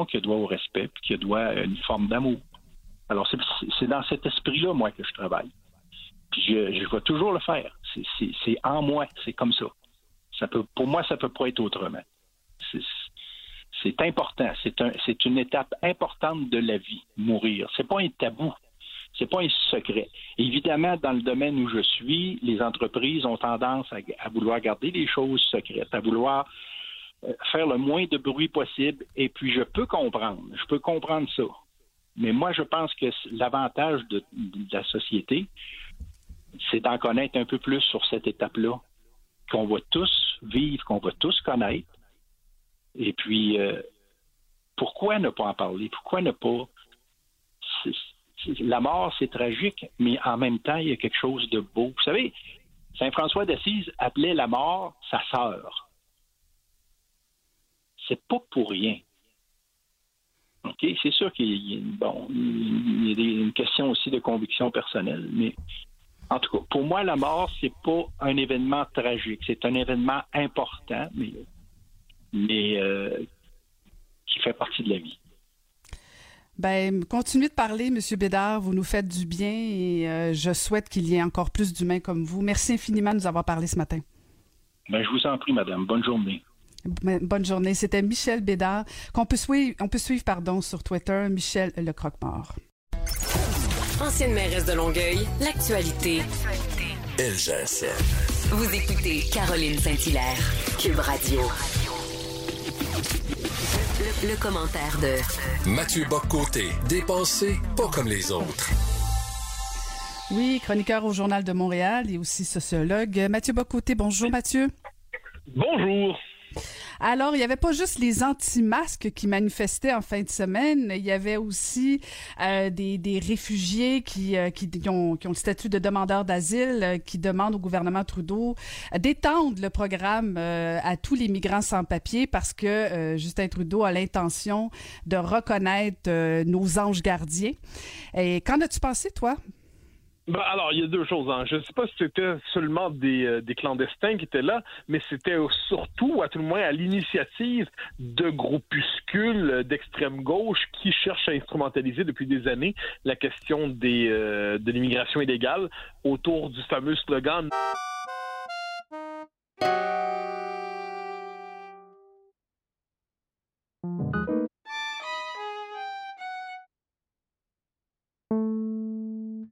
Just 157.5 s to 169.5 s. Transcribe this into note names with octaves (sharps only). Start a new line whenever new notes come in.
G4 A#4 E5 G5
F#5 D6
C5 F#5
F5
D#4
F#3 F#4 G4 D#5 F#5
F3
F#2 B2 D3 G#3
D#2 F3 G#3 D#6 F#6
A3 A#3 D#4 B4
A5 D6
D#5 B5
G#4
G5
F#5
A3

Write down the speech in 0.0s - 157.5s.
qui a droit au respect, qui a droit à une forme d'amour. Alors, c'est dans cet esprit-là, moi, que je travaille. Puis je, je vais toujours le faire. C'est en moi, c'est comme ça. Pour moi, ça peut pas être autrement. C'est important. C'est un, une étape importante de la vie, mourir. C'est pas un tabou. C'est pas un secret. Évidemment, dans le domaine où je suis, les entreprises ont tendance à, vouloir garder les choses secrètes, à vouloir euh, faire le moins de bruit possible. Et puis, je peux comprendre. Je peux comprendre ça. Mais moi, je pense que l'avantage de, la société, c'est d'en connaître un peu plus sur cette étape-là, qu'on va tous vivre, qu'on va tous connaître. Et puis, euh, pourquoi ne pas en parler? Pourquoi ne pas... La mort, c'est tragique, mais en même temps, il y a quelque chose de beau. Vous savez, Saint François d'Assise appelait la mort sa sœur. C'est pas pour rien. OK? C'est sûr qu'il y y a une question aussi de conviction personnelle, mais en tout cas, pour moi, la mort, c'est pas un événement tragique. C'est un événement important, mais, mais euh, qui fait partie de la vie. Ben, continuez de parler, Monsieur Bédard. Vous nous faites du bien et euh, je souhaite qu'il y ait encore plus d'humains comme vous. Merci infiniment de nous avoir parlé ce matin. Ben, je vous en prie, Madame. Bonne journée. Bonne journée. C'était Michel Bédard, qu'on peut suivre, on peut suivre, pardon, sur Twitter, Michel le croque-mort. Ancienne mairesse de Longueuil, l'actualité. LGSN. Vous écoutez Caroline Saint-Hilaire, Cube Radio. Le, commentaire de Mathieu Boccoté, dépensé pas comme les autres. Oui, chroniqueur au Journal de Montréal et aussi sociologue. Mathieu Bocoté, bonjour Mathieu. Bonjour. Alors, il n'y avait pas juste les anti-masques qui manifestaient en fin de semaine, il y avait aussi euh, des, réfugiés qui, euh, qui, ont, qui, ont, le statut de demandeurs d'asile, euh, qui demandent au gouvernement Trudeau d'étendre le programme à tous les migrants sans papier parce que Justin Trudeau a l'intention de reconnaître nos anges gardiens. Et qu'en as-tu pensé, toi? Ben, alors, il y a deux choses. Hein. Je ne sais pas si c'était seulement des, euh, des, clandestins qui étaient là, mais c'était surtout, à tout le moins, à l'initiative de groupuscules d'extrême gauche qui cherchent à instrumentaliser depuis des années la question des, euh, de l'immigration illégale autour du fameux slogan